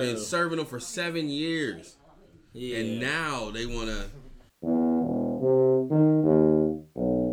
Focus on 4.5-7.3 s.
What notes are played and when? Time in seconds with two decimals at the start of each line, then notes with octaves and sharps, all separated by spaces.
4.63 E2
5.03 E1
5.41 C3
5.90 D#3
6.24 D#2
6.96 B1